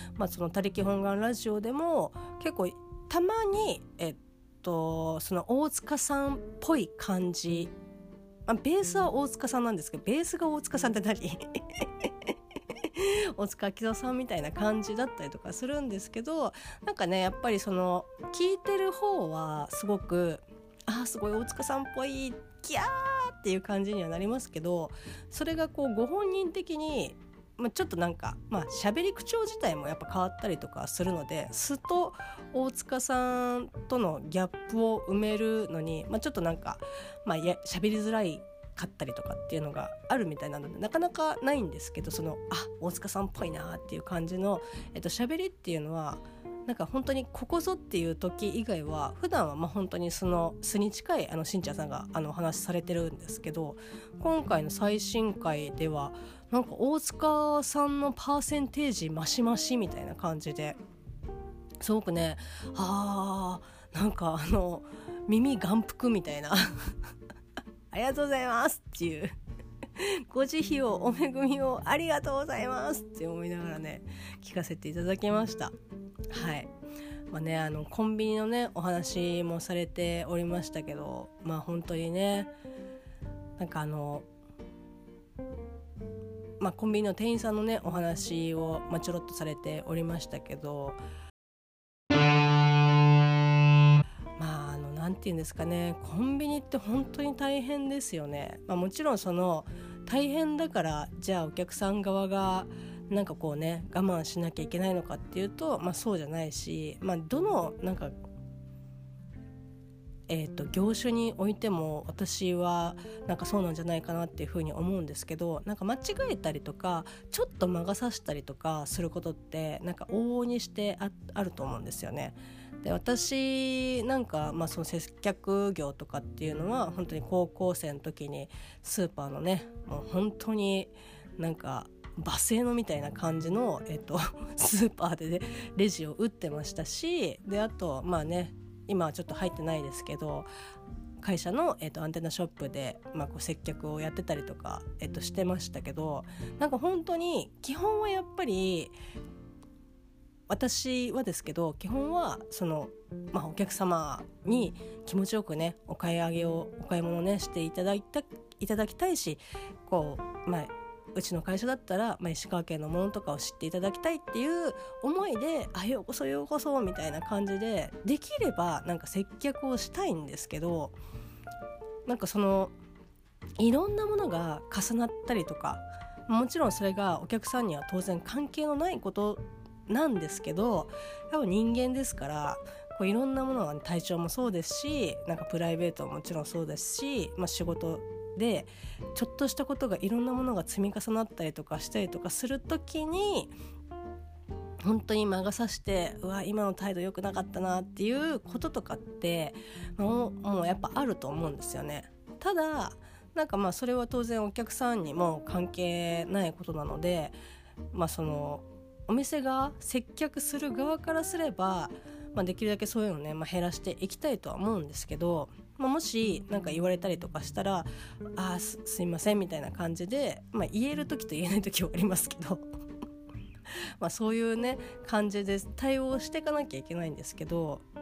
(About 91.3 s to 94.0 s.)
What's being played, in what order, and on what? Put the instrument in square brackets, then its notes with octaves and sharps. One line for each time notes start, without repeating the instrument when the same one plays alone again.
[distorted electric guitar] D3 D4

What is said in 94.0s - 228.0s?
まああの何て言うんですかねコンビニって本当に大変ですよね。まあ、もちろんその大変だからじゃあお客さん側がなんかこうね我慢しなきゃいけないのかっていうと、まあ、そうじゃないし、まあ、どのなんかえーと、業種においても私はなんかそうなんじゃないかなっていうふうに思うんですけどなんか間違えたりとかちょっと魔が差したりとかすることってなんか往々にしてあると思うんですよね。で私なんか、まあ、その接客業とかっていうのは本当に高校生の時にスーパーのねもう本当になんか罵声のみたいな感じの、えっと、スーパーで、ね、レジを打ってましたしであとまあね今はちょっと入ってないですけど会社の、えーと、アンテナショップで、まあ、こう接客をやってたりとか、えーと、してましたけどなんか本当に基本はやっぱり私はですけど基本はその、まあ、お客様に気持ちよくねお買い上げをお買い物ねしていただいたいただきたいしこう、まあ、うちの会社だったら、まあ、石川県のものとかを知っていただきたいっていう思いであようこそようこそみたいな感じでできればなんか接客をしたいんですけどなんかそのいろんなものが重なったりとかもちろんそれがお客さんには当然関係のないことなんですけどやっぱ人間ですからこういろんなものが、体調もそうですしなんかプライベートももちろんそうですし、まあ、仕事でちょっとしたことがいろんなものが積み重なったりとかしたりとかする時に本当に魔が差してうわ今の態度良くなかったなっていうこととかってもうもうやっぱあると思うんですよね。ただなんかまあそれは当然お客さんにも関係ないことなのでまあそのお店が接客する側からすれば、まあ、できるだけそういうのね、まあ、減らしていきたいとは思うんですけどまあ、もし何か言われたりとかしたら「あすすいません」みたいな感じで、まあ、言える時と言えない時はありますけどまあそういうね感じで対応していかなきゃいけないんですけど